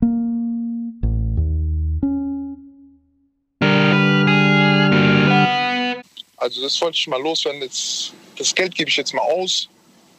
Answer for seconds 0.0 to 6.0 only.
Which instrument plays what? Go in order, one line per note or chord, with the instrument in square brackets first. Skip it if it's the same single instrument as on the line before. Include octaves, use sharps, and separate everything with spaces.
[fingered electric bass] A#3
A1
D#2
C#4
[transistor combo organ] D3 G3 F6 [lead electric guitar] D4 A#4
[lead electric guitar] B4
G#4
A#3 F#4
B4 F#5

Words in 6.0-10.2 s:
Also das wollte ich mal loswerden. Jetzt, das Geld gebe ich jetzt mal aus.